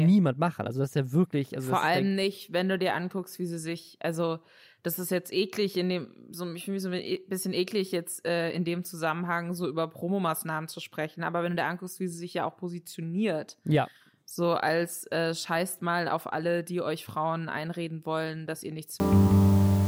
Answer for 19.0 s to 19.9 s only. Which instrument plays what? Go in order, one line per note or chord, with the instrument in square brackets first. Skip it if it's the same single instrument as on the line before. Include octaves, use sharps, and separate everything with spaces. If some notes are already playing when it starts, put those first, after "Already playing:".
Already playing: [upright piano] F2 D3 G3 D4
[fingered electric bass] G2
G2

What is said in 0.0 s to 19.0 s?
niemand machen. Also das ist ja wirklich. Also Vor allem nicht, wenn du dir anguckst, wie sie sich, also das ist jetzt eklig in dem, so ich finde so ein bisschen eklig jetzt äh, in dem Zusammenhang so über Promomaßnahmen zu sprechen, aber wenn du dir anguckst, wie sie sich ja auch positioniert. Ja. So als äh, scheißt mal auf alle, die euch Frauen einreden wollen, dass ihr nichts